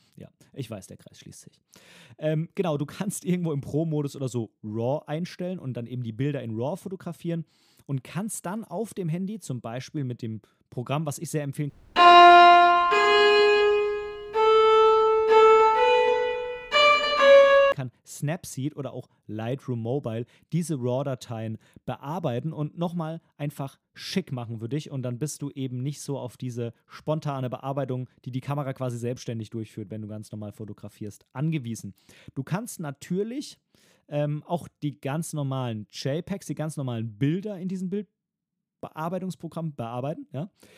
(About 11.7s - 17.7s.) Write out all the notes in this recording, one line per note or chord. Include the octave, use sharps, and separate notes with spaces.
F4
G#4
A4
A4
B4
D5
C#5